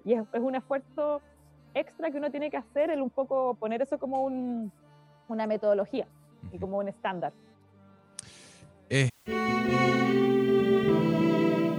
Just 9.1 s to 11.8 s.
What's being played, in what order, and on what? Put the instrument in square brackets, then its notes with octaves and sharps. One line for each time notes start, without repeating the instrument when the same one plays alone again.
[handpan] A3 [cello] F#4
[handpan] B2 B3
[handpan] C3 C4 [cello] F#4
[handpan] A3
[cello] G4
[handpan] A3
G3
A3
D3
[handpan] E3 [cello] E4
[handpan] E3
F#3
G3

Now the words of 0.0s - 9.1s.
y es, un esfuerzo extra que uno tiene que hacer, el un poco poner eso como una metodología y como un estándar. Es